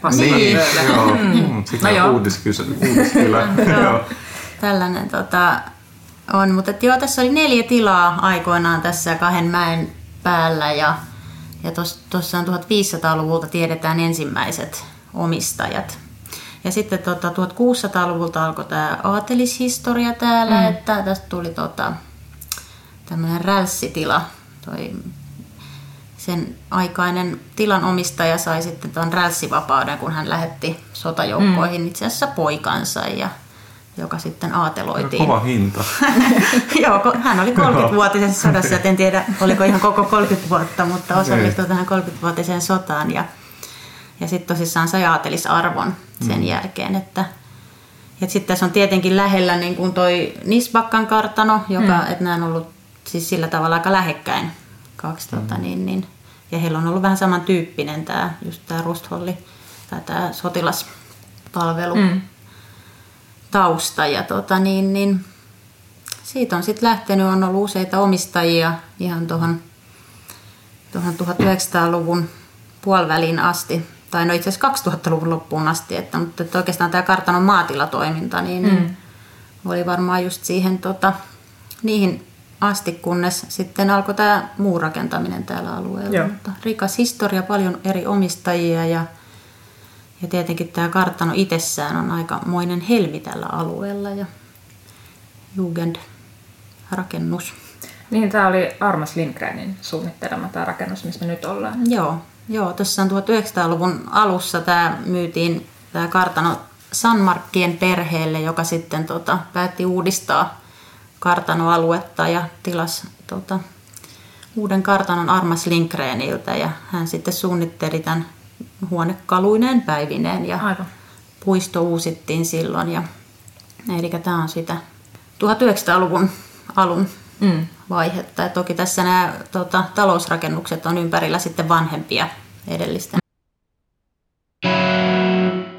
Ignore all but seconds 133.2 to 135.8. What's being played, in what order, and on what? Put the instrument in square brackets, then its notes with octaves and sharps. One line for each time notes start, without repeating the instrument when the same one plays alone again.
[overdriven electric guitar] F#3 E4